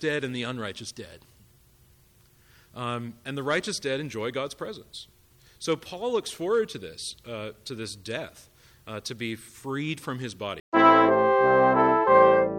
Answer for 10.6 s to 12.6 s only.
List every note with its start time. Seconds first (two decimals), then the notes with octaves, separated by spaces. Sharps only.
10.74 A1 A2 A3 C4 E4
11.07 G4 C5
11.40 C2 C3 G3 C4
11.74 E4 A4
12.07 A1 A2 G3 G4 C5